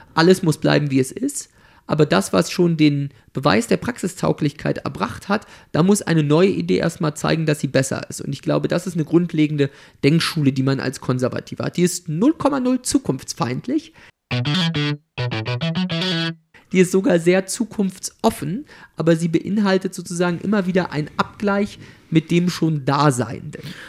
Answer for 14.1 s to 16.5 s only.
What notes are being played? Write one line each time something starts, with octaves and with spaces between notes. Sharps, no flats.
B2
D3
F#3
E3
D3
B2
A2
B2
E3
F#3
E3
F#3
E3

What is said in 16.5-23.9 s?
die ist sogar sehr zukunftsoffen, aber sie beinhaltet sozusagen immer wieder einen Abgleich mit dem schon Daseienden.